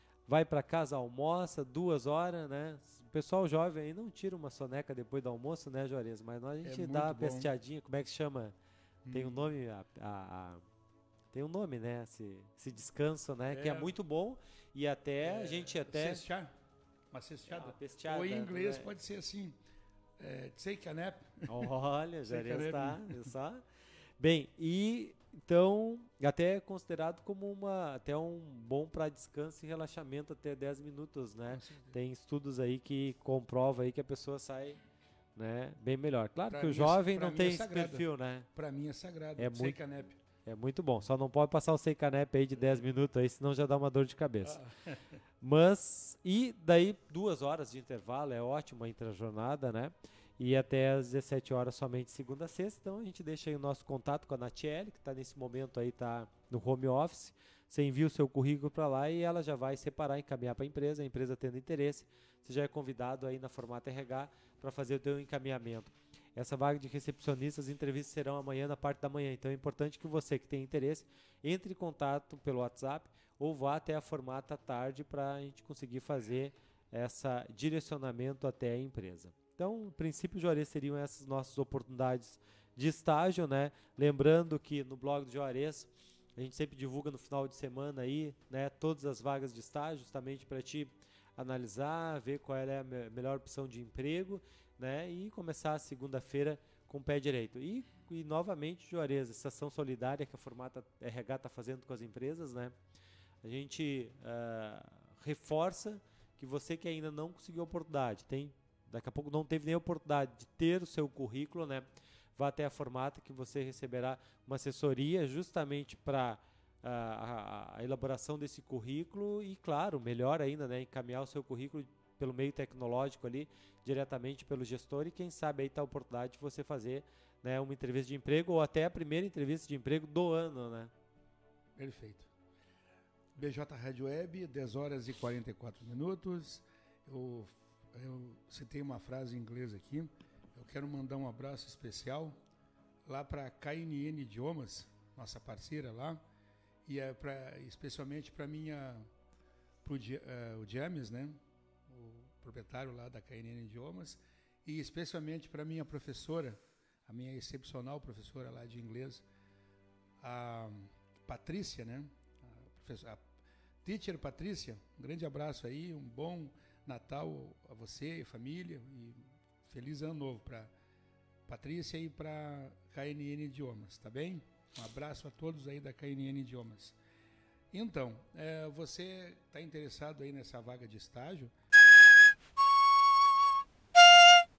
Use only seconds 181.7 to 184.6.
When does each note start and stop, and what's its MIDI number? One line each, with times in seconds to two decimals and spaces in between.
181.73 182.28 92
182.58 183.59 85
183.95 184.38 77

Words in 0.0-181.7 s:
vai para casa, almoça, duas horas, né? O pessoal jovem aí não tira uma soneca depois do almoço, né, Juarez? Mas nós a gente é dá uma pesteadinha, como é que chama? Hum. Tem um hum. nome, a, a, a, tem um nome, né? Esse, esse descanso, né? É. Que é muito bom e até é, a gente até... Cestear. Uma cesteada. Ou em inglês né? pode ser assim, é, take a nap. Olha, Juarez está, só... Bem, e então, até é considerado como uma até um bom para descanso e relaxamento até 10 minutos, né? Tem estudos aí que comprova aí que a pessoa sai né, bem melhor. Claro pra que o é jovem não tem é esse perfil, né? Para mim é sagrado. É muito, É muito bom. Só não pode passar o sem canepe aí de 10 minutos aí, senão já dá uma dor de cabeça. Ah. Mas, e daí duas horas de intervalo, é ótimo a jornada, né? E até às 17 horas somente segunda a sexta. Então a gente deixa aí o nosso contato com a Natiele, que está nesse momento aí, tá no home office. Você envia o seu currículo para lá e ela já vai separar, encaminhar para a empresa. A empresa tendo interesse, você já é convidado aí na Formata RH para fazer o teu encaminhamento. Essa vaga de recepcionista, as entrevistas serão amanhã na parte da manhã. Então é importante que você que tem interesse entre em contato pelo WhatsApp ou vá até a formata tarde para a gente conseguir fazer essa direcionamento até a empresa. Então, no princípio, Juarez seriam essas nossas oportunidades de estágio, né? Lembrando que no blog do Juarez a gente sempre divulga no final de semana aí, né, todas as vagas de estágio, justamente para ti analisar, ver qual é a me melhor opção de emprego, né, e começar a segunda-feira com o pé direito. E, e novamente, Juarez, essa ação solidária que a Formata RH está fazendo com as empresas, né, a gente uh, reforça que você que ainda não conseguiu a oportunidade, tem daqui a pouco não teve nem oportunidade de ter o seu currículo, né? Vá até a formata que você receberá uma assessoria justamente para a, a, a, elaboração desse currículo e, claro, melhor ainda, né? Encaminhar o seu currículo pelo meio tecnológico ali, diretamente pelo gestor e quem sabe aí tá a oportunidade de você fazer né, uma entrevista de emprego ou até a primeira entrevista de emprego do ano, né? Perfeito. BJ Rádio Web, 10 horas e 44 minutos. Eu eu citei uma frase em inglês aqui. Eu quero mandar um abraço especial lá para a KNN Idiomas, nossa parceira lá, e é pra, especialmente para minha pro, uh, o James, né, o proprietário lá da KNN Idiomas, e especialmente para minha professora, a minha excepcional professora lá de inglês, a Patrícia, né, a, a teacher Patrícia, um grande abraço aí, um bom Natal a você e família e feliz ano novo para Patrícia e para KNN Idiomas, tá bem? Um abraço a todos aí da KNN Idiomas. Então, é, você está interessado aí nessa vaga de estágio,